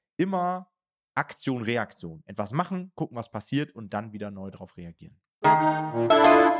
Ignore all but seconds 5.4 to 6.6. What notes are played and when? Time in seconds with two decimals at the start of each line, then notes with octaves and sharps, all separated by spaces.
5.44 D#3 A3 G#4
5.59 D#4
5.92 A#2
6.10 D4 E4 A4 E5
6.24 F4 D#5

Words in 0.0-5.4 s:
immer Aktion, Reaktion. Etwas machen, gucken, was passiert und dann wieder neu darauf reagieren.